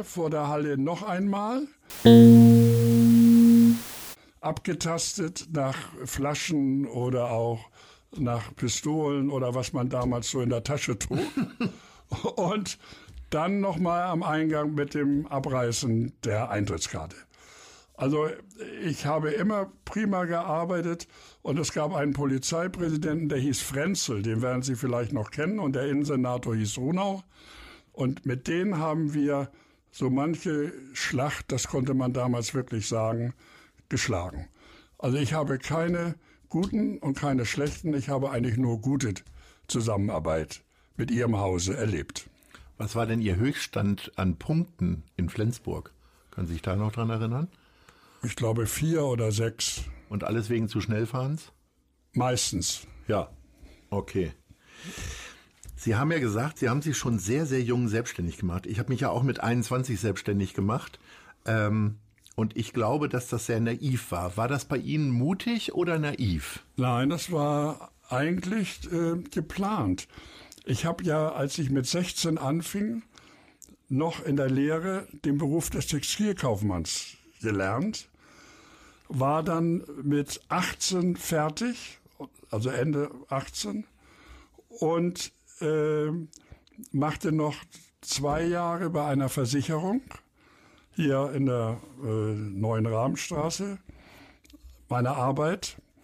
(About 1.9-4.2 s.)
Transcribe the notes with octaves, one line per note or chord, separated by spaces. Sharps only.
A#2 A#3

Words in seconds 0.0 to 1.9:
Vor der Halle noch einmal